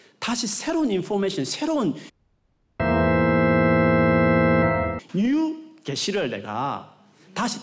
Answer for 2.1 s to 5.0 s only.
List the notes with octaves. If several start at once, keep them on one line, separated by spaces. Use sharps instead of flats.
E2 G#2 E3 A#3 C5 E5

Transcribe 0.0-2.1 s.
다시 새로운 information, 새로운